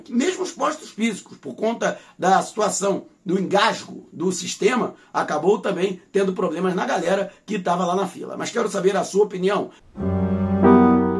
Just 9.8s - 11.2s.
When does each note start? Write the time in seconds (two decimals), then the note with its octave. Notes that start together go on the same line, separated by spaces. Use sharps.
9.97 F#2 G3
10.63 B3 E4 G4 A#4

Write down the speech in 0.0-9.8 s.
Mesmo os postos físicos, por conta da situação do engasgo do sistema, acabou também tendo problemas na galera que estava lá na fila. Mas quero saber a sua opinião.